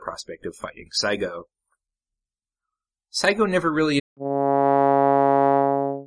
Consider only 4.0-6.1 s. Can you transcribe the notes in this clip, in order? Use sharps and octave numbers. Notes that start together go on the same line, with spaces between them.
C#3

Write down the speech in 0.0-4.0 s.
prospect of fighting Saigo. Saigo never really